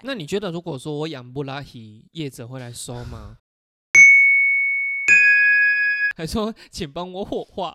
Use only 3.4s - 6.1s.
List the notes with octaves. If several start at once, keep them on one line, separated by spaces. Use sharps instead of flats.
C#7
G#6 D#7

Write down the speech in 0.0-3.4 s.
那你觉得，如果说我养布拉提，叶子会来收吗？